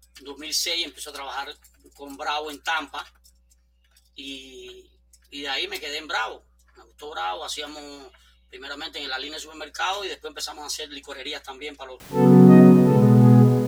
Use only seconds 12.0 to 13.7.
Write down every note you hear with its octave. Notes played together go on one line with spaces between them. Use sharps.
C#3 F#3 B3 A4
D#4 D#5
B2 G#3 B3 A4
G#4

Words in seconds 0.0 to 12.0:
2006 empecé a trabajar con Bravo en Tampa. Y, de ahí me quedé en Bravo. Me gustó Bravo. Hacíamos primeramente en la línea de supermercado y después empezamos a hacer licorerías también para los